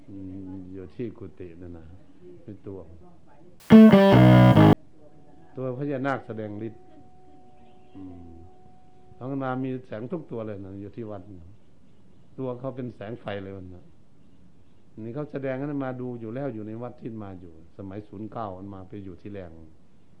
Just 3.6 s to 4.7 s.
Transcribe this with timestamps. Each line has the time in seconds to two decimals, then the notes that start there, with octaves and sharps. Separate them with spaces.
3.72 A3
3.93 G3
4.12 B1
4.55 G#1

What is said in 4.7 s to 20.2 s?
ตัวพญานาคแสดงฤทธิ์ทั้งนามีแสงทุกตัวเลยนะอยู่ที่วัดตัวเขาเป็นแสงไฟเลยวันนะนี่เขาแสดงกันมาดูอยู่แล้วอยู่ในวัดที่มาอยู่ สมัยศูนย์เก้ามันมาไปอยู่ที่แรง